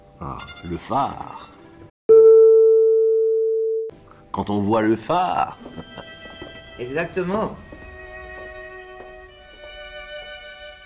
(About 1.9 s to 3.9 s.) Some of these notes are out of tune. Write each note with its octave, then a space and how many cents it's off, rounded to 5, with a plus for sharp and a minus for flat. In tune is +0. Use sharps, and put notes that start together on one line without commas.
A4 +20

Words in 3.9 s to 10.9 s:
Quand on voit le phare. Exactement.